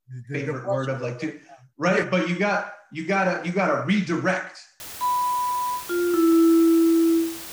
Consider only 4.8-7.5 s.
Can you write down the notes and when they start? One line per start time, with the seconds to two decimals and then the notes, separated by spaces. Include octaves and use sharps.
5.01 B5
5.89 F4
6.14 E4
6.32 E4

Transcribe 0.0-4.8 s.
favorite word of like to right but you got you gotta you gotta redirect